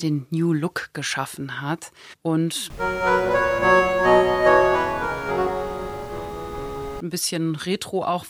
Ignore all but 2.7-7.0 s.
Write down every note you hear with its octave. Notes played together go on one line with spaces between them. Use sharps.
F#3 A#4
F#3
B4
A#2
B4
C#5
A#2
F#3 C#5
F#3
B2 D#5
B2
E3 C#5
E3
B4
C#3
A#4
C#3
F#3 G#4
F#4
F#3 G#4
A#2
A#2
E3
E3
C#3
C#3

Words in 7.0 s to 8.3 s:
ein bisschen retro auch